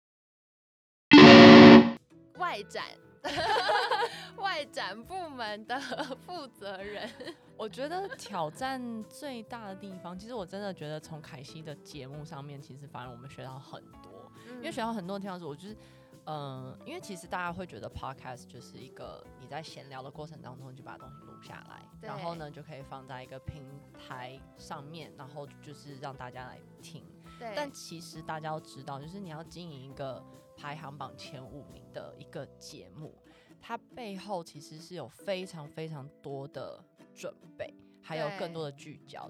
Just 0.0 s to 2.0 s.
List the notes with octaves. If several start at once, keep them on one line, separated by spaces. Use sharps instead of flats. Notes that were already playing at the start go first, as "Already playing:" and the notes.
A#3 D4 F#4 C#5